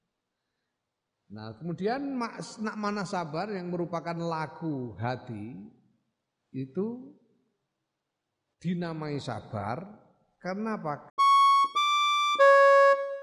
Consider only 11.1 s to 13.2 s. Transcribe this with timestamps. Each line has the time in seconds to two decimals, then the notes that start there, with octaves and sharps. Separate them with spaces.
11.19 C#6
11.76 D6
12.39 C#5